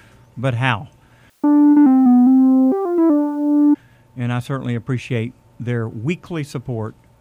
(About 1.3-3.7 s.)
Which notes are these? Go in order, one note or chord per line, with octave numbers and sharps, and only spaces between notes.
D4
D4
C4
B3
C4
G4
F4
E4
D4